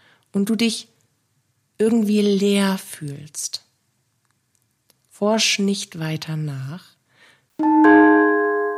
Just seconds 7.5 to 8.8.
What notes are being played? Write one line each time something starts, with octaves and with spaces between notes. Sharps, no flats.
D#4 A5
G#4 F5 C6 G6 G#6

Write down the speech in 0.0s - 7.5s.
und du dich irgendwie leer fühlst, forsch nicht weiter nach.